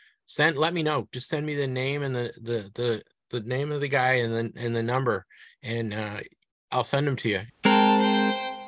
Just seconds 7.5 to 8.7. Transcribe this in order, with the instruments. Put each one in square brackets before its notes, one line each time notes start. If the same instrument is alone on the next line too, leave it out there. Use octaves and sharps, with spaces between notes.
[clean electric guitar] G#3 C4 A#4 [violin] G5 A5
[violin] C5 G5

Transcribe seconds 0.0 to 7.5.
send let me know. Just send me the name and the the the the name of the guy and then and the number and uh I'll send them to you.